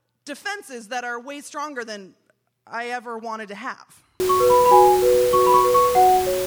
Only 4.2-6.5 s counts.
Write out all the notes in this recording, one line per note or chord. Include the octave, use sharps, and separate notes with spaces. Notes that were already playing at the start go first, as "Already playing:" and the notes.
Already playing: F#4
C#6
B4
B5
B5
F#4 G#5
B4
F#4 C#6
B5
C#6
B4
C#6
F#4 F#5
C#5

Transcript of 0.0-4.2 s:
defenses that are way stronger than I ever wanted to have.